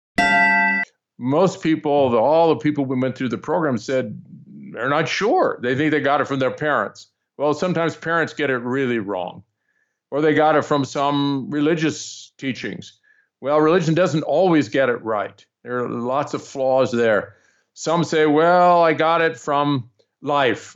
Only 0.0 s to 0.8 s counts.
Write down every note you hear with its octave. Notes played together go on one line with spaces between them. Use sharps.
G3 C#4 F5 A5 G6 B6